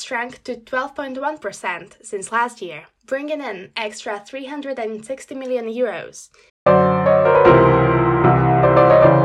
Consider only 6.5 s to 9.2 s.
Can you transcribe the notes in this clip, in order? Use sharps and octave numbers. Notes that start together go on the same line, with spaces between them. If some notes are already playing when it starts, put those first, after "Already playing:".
F#2 D3 C5 D5
C#5 D#5
A#4 C5
B4 C#5
C#2 C3 E3 A#4 C5
C2 C3 E3
C5 D5
C5 D5
C#5 D#5
C#3 E3 C5 D5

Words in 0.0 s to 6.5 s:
shrunk to 12.1% since last year, bringing in extra 360 million euros,